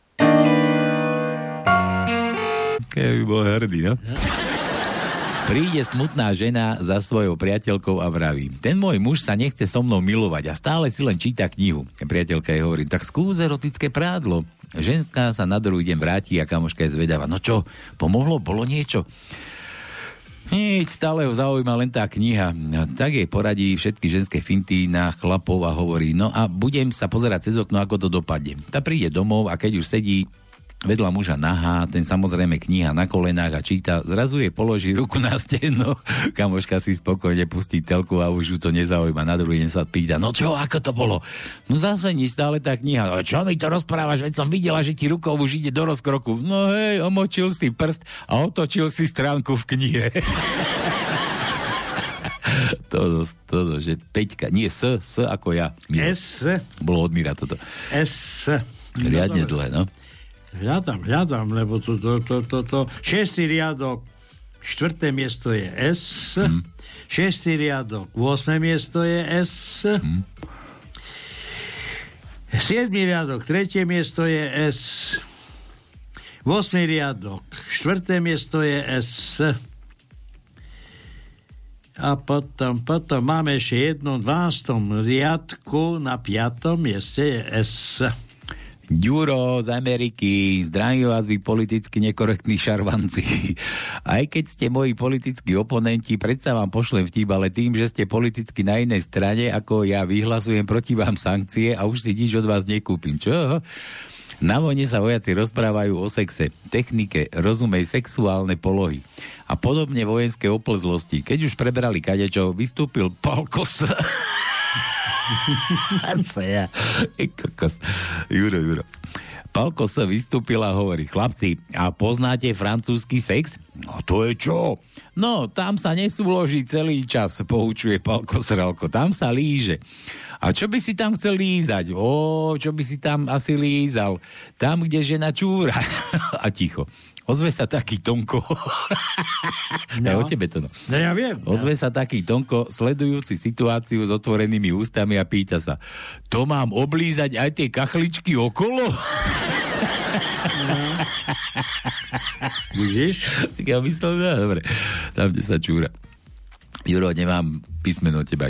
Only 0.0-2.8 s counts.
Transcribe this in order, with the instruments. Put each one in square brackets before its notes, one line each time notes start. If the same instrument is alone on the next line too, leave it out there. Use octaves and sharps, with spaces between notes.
[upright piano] D#3 A#3 D4 [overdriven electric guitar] D#5
[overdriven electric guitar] B4
[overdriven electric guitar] F#2 [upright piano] F5 C#6 F6
[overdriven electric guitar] A#3
G4 A4